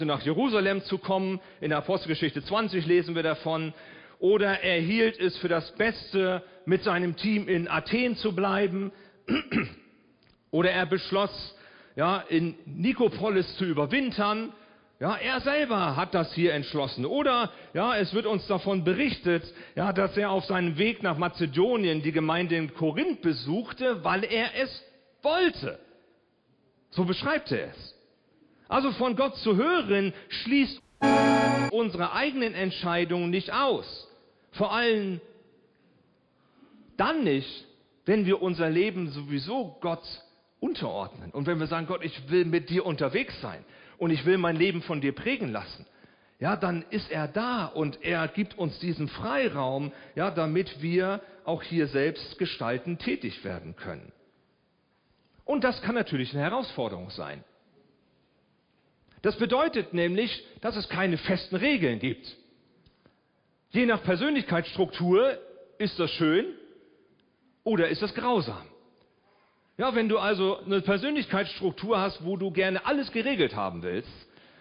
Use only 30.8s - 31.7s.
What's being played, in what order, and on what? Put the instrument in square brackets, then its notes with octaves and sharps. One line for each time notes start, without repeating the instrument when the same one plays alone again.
[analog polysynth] B2 C#4 D7 [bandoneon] A3 G#5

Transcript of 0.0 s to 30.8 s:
nach Jerusalem zu kommen. In der Apostelgeschichte 20 lesen wir davon. Oder er hielt es für das Beste, mit seinem Team in Athen zu bleiben. Oder er beschloss, ja, in Nikopolis zu überwintern. Ja, er selber hat das hier entschlossen. Oder, ja, es wird uns davon berichtet, ja, dass er auf seinem Weg nach Mazedonien die Gemeinde in Korinth besuchte, weil er es wollte. So beschreibt er es. Also von Gott zu hören, schließt